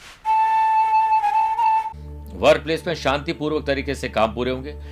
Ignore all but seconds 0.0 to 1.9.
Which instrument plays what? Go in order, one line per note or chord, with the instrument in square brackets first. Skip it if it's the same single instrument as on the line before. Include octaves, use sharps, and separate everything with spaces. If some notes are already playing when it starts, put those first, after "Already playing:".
[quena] A5
G#5
A5
A#5
A5